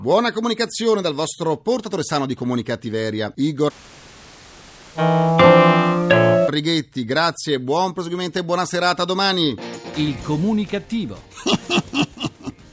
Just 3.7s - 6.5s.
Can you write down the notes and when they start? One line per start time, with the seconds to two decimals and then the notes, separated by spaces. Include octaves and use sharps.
4.98 D#3 E3
5.39 F3 C4 D4 D6
6.11 A#2 D3 C#5 E5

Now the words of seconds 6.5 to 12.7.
Righetti. Grazie, buon proseguimento e buona serata a domani. Il comunicativo.